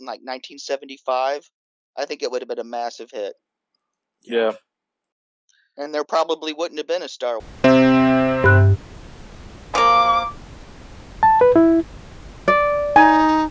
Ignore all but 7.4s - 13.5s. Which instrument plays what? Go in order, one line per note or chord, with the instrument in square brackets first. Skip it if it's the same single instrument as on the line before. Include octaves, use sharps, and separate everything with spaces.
[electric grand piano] C3 C4 E5
[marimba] G2 F#6
[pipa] F3 A#3 [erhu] D6
[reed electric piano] A5
B4
E4
[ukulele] D5
[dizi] D#4 [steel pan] G#5